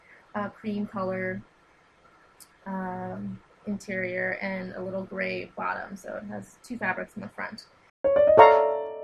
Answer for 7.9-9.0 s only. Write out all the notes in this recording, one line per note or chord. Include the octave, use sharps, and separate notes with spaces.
C#5
D5
D#5
A4 C#5 D5 E5 F5 A#5 C#6